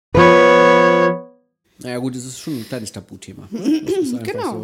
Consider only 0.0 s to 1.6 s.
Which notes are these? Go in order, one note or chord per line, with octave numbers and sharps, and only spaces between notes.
F3 B3 B4 C#5